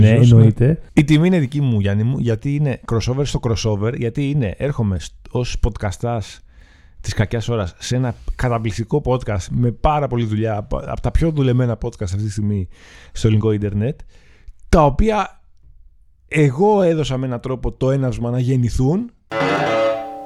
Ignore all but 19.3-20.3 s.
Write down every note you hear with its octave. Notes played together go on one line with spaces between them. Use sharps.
A2
F2
G2
E2
A2